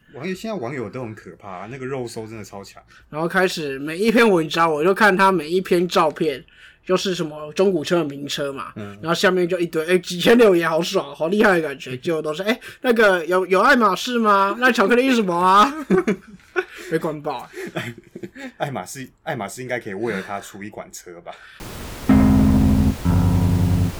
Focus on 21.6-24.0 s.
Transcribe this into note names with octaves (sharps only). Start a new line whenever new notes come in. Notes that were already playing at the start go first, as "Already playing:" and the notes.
F1 D2 G#3 C4
G1 F2